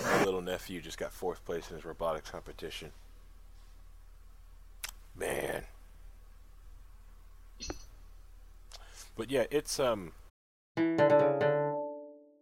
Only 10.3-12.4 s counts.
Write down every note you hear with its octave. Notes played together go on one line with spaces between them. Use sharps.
E3
D3
D3
C#3
D3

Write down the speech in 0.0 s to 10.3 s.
My little nephew just got fourth place in his robotics competition. Man. But yeah, it's um,